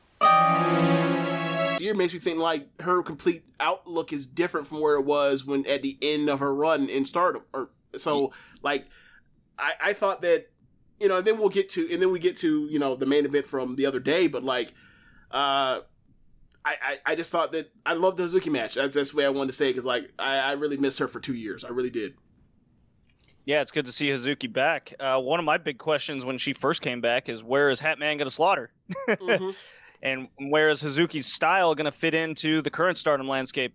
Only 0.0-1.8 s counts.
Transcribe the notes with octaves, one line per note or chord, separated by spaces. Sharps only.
E3 F3 C#4 D5 D#5 G5
C#5 E5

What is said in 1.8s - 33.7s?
of the year makes me think like her complete outlook is different from where it was when at the end of her run in Stardom or so like I, I thought that you know, and then we'll get to, and then we get to, you know, the main event from the other day, but like, uh, I, I, I just thought that I loved the Hazuki match. That's, that's the way I wanted to say it, because like, I, I really missed her for two years. I really did. Yeah, it's good to see Hazuki back. Uh, one of my big questions when she first came back is where is Hatman going to slaughter? Mhm. and where is Hazuki's style going to fit into the current Stardom landscape?